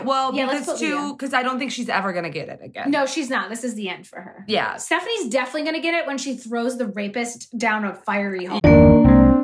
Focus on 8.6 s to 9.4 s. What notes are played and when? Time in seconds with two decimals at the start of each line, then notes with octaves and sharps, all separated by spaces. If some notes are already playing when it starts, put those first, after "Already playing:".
8.64 G1 E2 D#3 A#3 D4 D5
9.04 C2 G#3 C4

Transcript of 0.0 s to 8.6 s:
Well, Yeah, let's because too, because I don't think she's ever gonna get it again. no, she's not. This is the end for her. Yeah. Stephanie's definitely going to get it when she throws the rapist down a fiery hole.